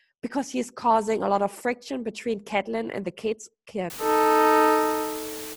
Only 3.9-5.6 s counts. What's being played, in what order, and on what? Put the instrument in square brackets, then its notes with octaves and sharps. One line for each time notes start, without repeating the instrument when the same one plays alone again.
[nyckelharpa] D#4 A4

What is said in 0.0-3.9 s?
because he's causing a lot of friction between Catelyn and the kids,